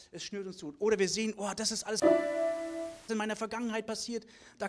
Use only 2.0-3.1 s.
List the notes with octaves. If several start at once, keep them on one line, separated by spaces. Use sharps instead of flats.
D4 E4 D5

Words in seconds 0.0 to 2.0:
es schnürt uns zu. Oder wir sehen, oh, das ist alles